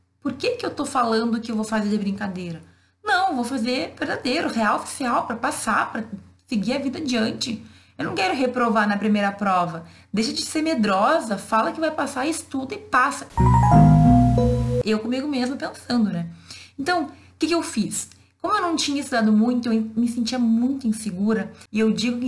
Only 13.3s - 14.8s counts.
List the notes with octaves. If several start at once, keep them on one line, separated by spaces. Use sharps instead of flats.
C#2 B2 F#3 A#5
B5
A#5
G#5
G#1 G#2 D#3 G#3 B3 F5
B1 B2 G#3 B3
C#2 B2 A#3 B4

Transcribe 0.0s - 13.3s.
por que, que eu tô falando que eu vou fazer de brincadeira? Não, vou fazer verdadeiro, real, oficial, para passar, para seguir a vida adiante. Eu não quero reprovar na primeira prova. Deixa de ser medrosa, fala que vai passar, estuda e passa.